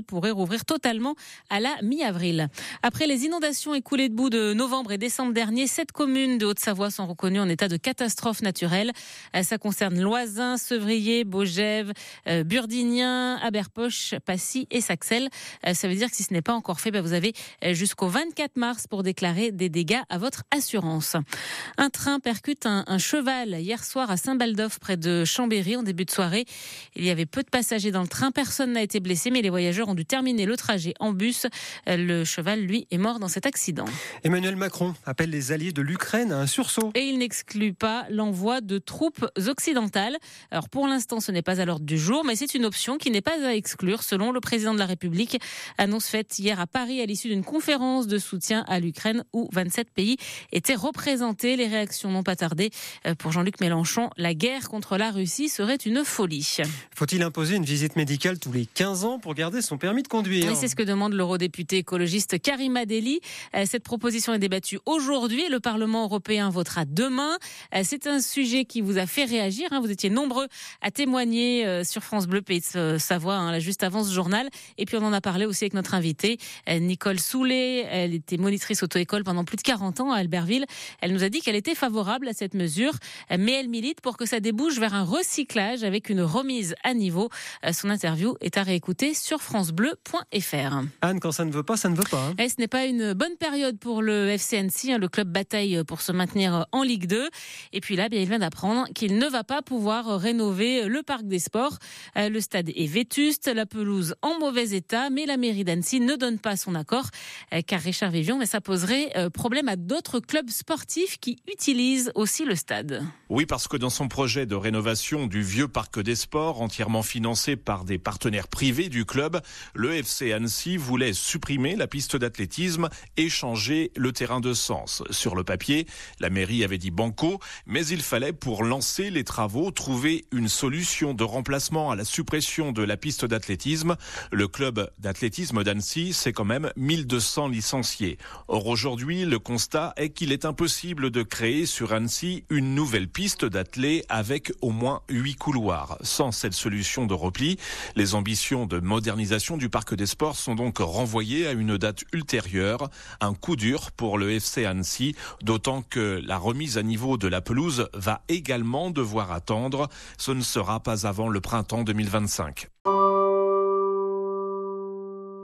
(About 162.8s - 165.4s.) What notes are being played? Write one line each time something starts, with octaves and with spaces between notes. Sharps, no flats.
G3 B5 D6